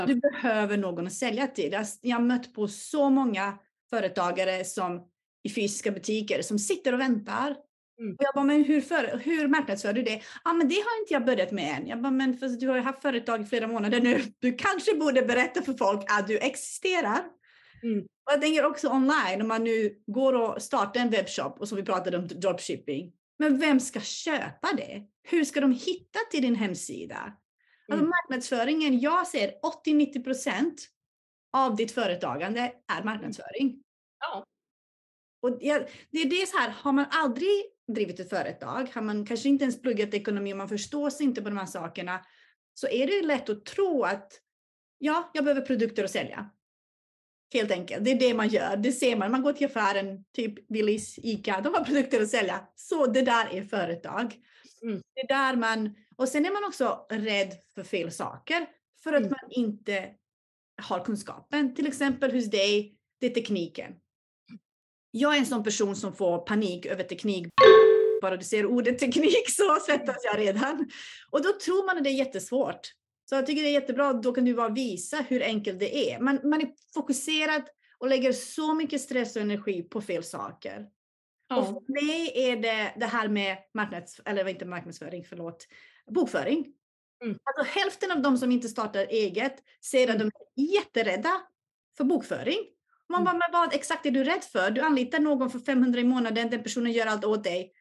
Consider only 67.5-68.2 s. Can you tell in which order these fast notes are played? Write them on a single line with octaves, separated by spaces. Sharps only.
C#6 C5 A4 G4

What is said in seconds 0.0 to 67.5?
För att du behöver någon att sälja till. Jag har mött på så många företagare som i fysiska butiker som sitter och väntar. Mm. Och jag bara, men hur, för, hur marknadsför du det? Ja, ah, men det har inte jag börjat med än. Jag bara, men för du har ju haft företag i flera månader nu. Du kanske borde berätta för folk att du existerar. Mm. Och jag tänker också online, om man nu går och startar en webbshop och som vi pratade om dropshipping. Men vem ska köpa det? Hur ska de hitta till din hemsida? Alltså, mm. Alltså marknadsföringen, jag ser 80-90 procent av ditt företagande är marknadsföring. Ja. Och det är det så här, har man aldrig drivit ett företag, har man kanske inte ens pluggat ekonomi och man förstår sig inte på de här sakerna, så är det lätt att tro att ja, jag behöver produkter att sälja. Helt enkelt, det är det man gör. Det ser man. Man går till affären, typ Willys, Ica, de har produkter att sälja. Så det där är företag. Mm. Det är där man, och sen är man också rädd för fel saker för att mm. man inte har kunskapen. Till exempel hos dig, det är tekniken. Jag är en sån person som får panik över teknik.